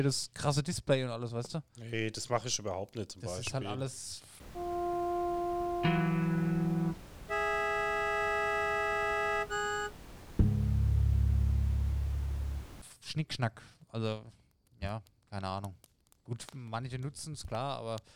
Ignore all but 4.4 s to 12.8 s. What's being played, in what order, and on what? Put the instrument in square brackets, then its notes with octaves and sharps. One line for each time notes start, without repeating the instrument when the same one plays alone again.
[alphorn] F4
[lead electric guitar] E3 F#3
[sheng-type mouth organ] G#4 E5
G#4 F#6
[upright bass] C#2 G#2